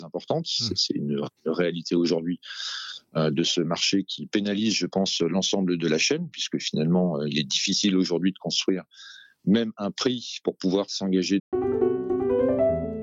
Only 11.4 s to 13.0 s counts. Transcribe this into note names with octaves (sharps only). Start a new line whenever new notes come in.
C3 F#4
G4
B3 A4
C3 F#4
G3
C3 F#4
G4
B3 B4
C3 C5
D5
G3
E5
E2
A3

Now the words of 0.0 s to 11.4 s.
importante. Hmm. C'est une, réalité aujourd'hui euh, de ce marché qui pénalise, je pense, l'ensemble de la chaîne, puisque finalement, il est difficile aujourd'hui de construire même un prix pour pouvoir s'engager